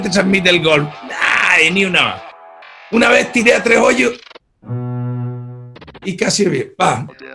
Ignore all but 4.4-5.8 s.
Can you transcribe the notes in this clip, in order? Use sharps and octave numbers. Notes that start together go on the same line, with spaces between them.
B2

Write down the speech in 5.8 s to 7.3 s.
y casi bien. Va,